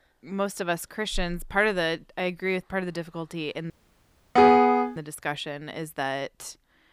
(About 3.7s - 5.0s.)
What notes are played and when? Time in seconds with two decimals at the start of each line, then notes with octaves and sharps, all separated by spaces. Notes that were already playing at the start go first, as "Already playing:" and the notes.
4.35 B3 G#4